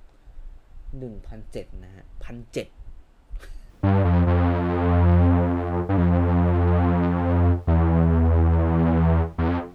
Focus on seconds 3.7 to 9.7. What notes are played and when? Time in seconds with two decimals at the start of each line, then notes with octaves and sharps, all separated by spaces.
3.83 G2
4.04 F2
4.27 F2
5.89 G2
5.98 F2
7.67 E2
9.38 E2
9.48 F2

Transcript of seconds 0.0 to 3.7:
1,007นะฮะพันเจ็ด